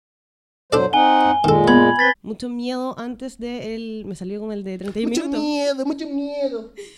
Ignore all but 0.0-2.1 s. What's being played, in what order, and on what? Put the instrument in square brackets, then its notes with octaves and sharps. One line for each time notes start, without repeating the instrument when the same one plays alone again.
[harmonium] F#3 C5 [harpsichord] D4 A4 D5
[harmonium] C4 D#4 F#5 [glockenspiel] G#5 G7
[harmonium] A#2 G#3 [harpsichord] D#3 A4
[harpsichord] B3 [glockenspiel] B5 G#6 F#7
[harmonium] C4 B4 [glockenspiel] A6 B6 G7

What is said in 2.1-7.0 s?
Mucho miedo antes de el... Me salió como el de 31 mucho minutos. Mucho miedo, mucho miedo.